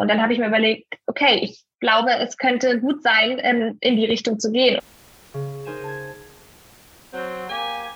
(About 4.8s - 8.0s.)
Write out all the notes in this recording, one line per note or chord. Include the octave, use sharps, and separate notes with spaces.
C#3
D#4 A#4 C5 G#5 D#7 E7
A5 G#6
F#3 C4
A#3 G4 G#5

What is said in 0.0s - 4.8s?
Und dann habe ich mir überlegt, okay, ich glaube, es könnte gut sein, in die Richtung zu gehen.